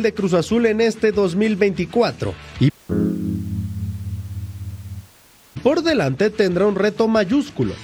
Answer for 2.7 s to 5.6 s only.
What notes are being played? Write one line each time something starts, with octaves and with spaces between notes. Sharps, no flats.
F2 G#2